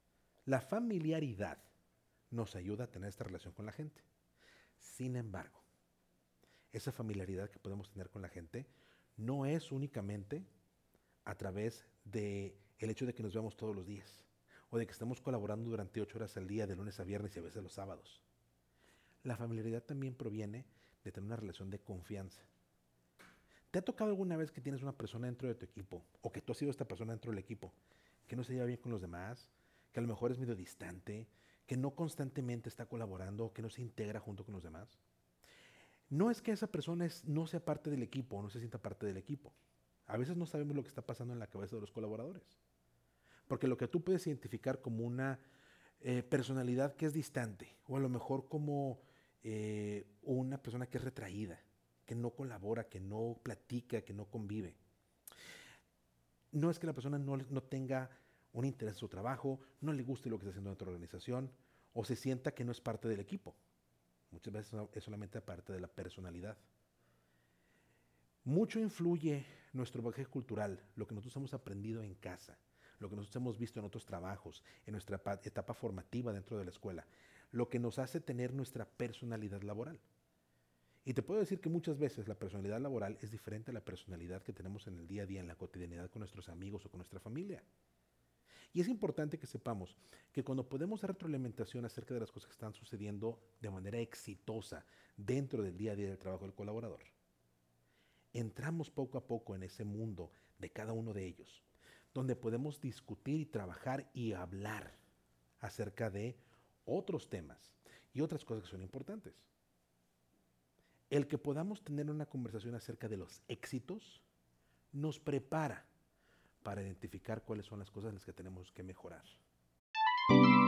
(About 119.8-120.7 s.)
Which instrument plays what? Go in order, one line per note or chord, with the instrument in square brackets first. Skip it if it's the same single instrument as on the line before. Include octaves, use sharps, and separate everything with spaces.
[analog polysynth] A5
B5
C6
[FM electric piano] C3 G3 B3 D4 [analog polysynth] B5 D6
[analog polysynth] C6 E6